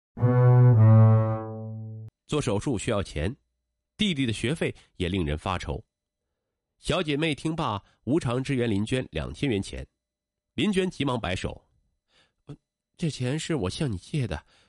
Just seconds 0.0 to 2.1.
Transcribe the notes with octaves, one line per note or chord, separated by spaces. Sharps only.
B2
A2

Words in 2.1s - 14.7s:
做手术需要钱。弟弟的学费也令人发愁，小姐妹听罢，无偿支援林娟两千元钱。林娟急忙摆手：“这钱是我向你借的，